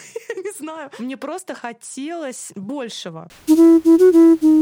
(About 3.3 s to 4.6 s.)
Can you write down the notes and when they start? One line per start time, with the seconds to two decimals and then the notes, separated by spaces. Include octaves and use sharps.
3.48 D#4
3.56 E4
3.85 E4
3.99 F#4
4.13 E4
4.42 D#4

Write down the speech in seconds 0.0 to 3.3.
Не знаю. Мне просто хотелось большего.